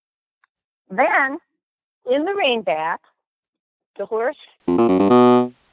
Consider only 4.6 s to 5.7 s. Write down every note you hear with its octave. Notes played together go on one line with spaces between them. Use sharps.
F2
A#2
F#2
G2
B2